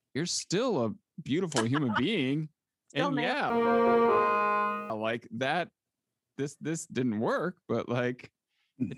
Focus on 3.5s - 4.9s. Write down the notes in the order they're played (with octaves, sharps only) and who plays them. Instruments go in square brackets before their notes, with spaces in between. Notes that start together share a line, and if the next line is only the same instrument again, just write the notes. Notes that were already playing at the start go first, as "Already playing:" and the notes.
Already playing: [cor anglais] A#3 [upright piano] A#4
[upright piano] C5
A#4
[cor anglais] G#3 [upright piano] G#4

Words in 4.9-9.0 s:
like that this this didn't work but like it